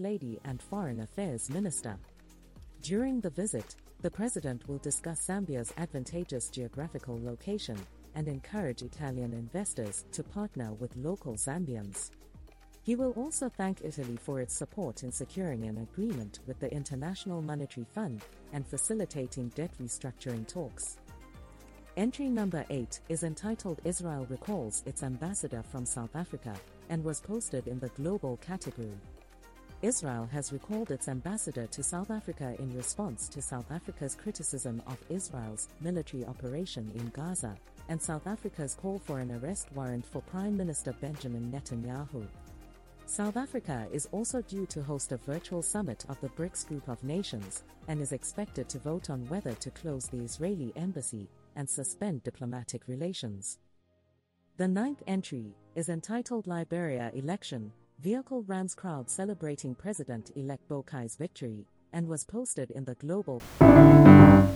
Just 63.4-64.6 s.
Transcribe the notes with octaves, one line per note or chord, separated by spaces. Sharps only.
A1 E4
D4
D3 E4
D3
G2
A1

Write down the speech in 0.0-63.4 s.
Lady and Foreign Affairs Minister. During the visit, the President will discuss Zambia's advantageous geographical location and encourage Italian investors to partner with local Zambians. He will also thank Italy for its support in securing an agreement with the International Monetary Fund and facilitating debt restructuring talks. Entry number 8 is entitled Israel Recalls its Ambassador from South Africa and was posted in the Global category. Israel has recalled its ambassador to South Africa in response to South Africa's criticism of Israel's military operation in Gaza and South Africa's call for an arrest warrant for Prime Minister Benjamin Netanyahu. South Africa is also due to host a virtual summit of the BRICS group of nations and is expected to vote on whether to close the Israeli embassy and suspend diplomatic relations. The ninth entry is entitled Liberia Election vehicle rams crowd celebrating President elect Boakai's victory, and was posted in the global